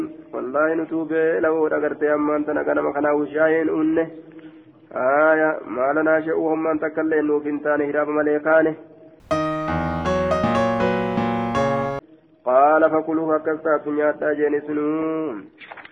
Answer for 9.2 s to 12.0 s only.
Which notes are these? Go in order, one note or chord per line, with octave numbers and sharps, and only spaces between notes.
D#3 D#5
E2
F#3 C#5
D#5
A#2
C#5
F#3 B4
A#2
C#3 C#5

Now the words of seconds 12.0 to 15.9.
قال فكلوا هكذا نياتا جيني سنون